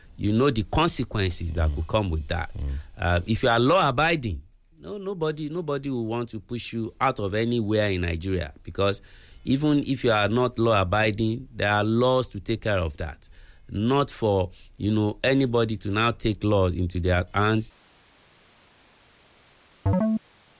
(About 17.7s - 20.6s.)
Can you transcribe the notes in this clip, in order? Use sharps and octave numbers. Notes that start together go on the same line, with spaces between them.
G2
F#3
A3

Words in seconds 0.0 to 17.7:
you know the consequences that could come with that. Mm. Uh, if you are law abiding, no, nobody nobody will want to push you out of anywhere in Nigeria because even if you are not law abiding, there are laws to take care of that. Not for you know anybody to now take laws into their hands.